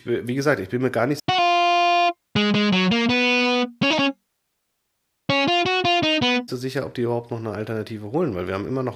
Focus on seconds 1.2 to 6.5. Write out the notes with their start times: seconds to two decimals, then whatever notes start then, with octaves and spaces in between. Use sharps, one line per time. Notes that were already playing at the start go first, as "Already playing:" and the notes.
1.29 F#4
1.38 F4
2.36 G#3
2.54 G#3
2.72 F#3
2.91 A#3
3.09 B3
3.83 C#4
3.90 D#4
3.99 C#4
5.30 C#4
5.48 F4
5.66 F#4
5.85 F4
6.03 D#4
6.22 B3